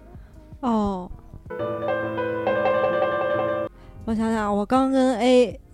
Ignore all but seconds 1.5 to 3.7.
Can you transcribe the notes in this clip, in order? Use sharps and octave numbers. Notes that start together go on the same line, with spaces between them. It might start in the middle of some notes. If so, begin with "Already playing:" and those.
Already playing: F3 G#3 A4 B4
A2 D5
D5
C5
A2
B4
G#3 C5
D5
C5
D5
C5
F3 D5
C5
D5
C5
A2 D5
C5
D5